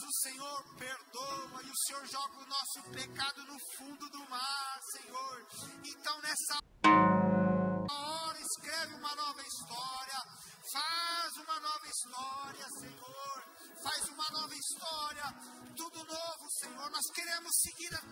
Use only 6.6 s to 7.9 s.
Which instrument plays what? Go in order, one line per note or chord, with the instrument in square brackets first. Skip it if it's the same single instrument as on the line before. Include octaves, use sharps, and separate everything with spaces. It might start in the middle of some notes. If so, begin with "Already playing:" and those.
[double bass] G#1 F#3 [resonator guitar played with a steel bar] G#2